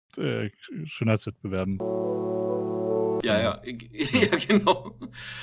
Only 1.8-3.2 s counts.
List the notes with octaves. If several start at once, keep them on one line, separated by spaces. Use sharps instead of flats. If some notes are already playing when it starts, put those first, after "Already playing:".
Already playing: A2 F#3
B4
B4
A4